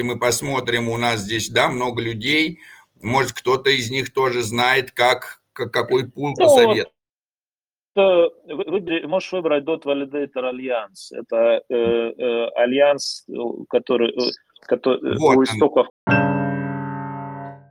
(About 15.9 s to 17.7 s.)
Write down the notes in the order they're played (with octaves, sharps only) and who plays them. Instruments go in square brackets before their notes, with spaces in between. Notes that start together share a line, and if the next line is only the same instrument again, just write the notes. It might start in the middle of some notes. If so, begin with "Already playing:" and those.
[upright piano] G2 C#3 F6 G6 E7